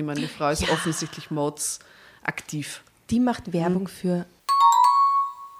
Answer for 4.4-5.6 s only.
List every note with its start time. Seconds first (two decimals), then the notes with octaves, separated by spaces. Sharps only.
4.49 C#6
4.61 A#5
4.72 B5
4.84 C#6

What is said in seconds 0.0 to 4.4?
meine, die Frau ist offensichtlich Mods aktiv. Die macht Werbung für